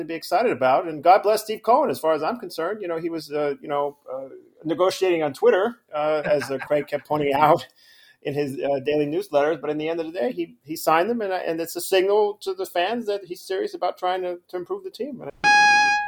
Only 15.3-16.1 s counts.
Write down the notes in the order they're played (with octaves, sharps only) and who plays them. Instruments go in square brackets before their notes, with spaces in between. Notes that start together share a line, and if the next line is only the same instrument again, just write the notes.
[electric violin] G#5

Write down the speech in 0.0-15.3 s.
to be excited about. And God bless Steve Cohen, as far as I'm concerned. You know, he was, uh, you know, uh, negotiating on Twitter, uh, as uh, Craig kept pointing out in his uh, daily newsletters. But in the end of the day, he he signed them, and and it's a signal to the fans that he's serious about trying to, to improve the team, and